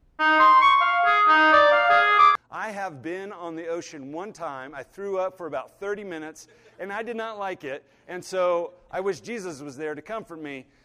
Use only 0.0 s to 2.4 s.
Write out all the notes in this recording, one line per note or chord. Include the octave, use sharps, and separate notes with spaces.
D#4
C6
C#6
F5
G#4
D#4
D5
F5
G#4
D6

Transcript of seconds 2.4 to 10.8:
I have been on the ocean one time. I threw up for about 30 minutes, and I did not like it. And so I wish Jesus was there to comfort me.